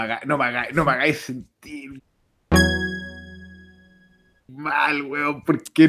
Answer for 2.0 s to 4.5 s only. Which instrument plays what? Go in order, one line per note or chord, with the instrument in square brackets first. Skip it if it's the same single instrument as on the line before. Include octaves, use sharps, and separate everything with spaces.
[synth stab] E2 F#3 G#6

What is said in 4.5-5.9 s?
mal, weón. ¿Por qué